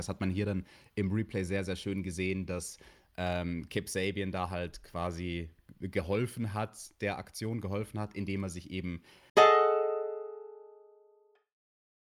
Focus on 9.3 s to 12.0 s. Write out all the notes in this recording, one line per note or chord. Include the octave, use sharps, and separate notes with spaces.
G#4 A4 D#5 F#5